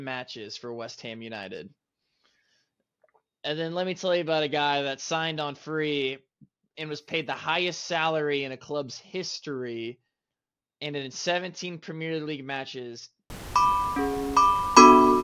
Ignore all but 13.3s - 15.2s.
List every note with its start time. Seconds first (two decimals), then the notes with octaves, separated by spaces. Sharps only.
13.56 B5 D6
13.96 C#4 G#4
14.37 B5 D6
14.77 B3 D4 F#4 A4 B5 D6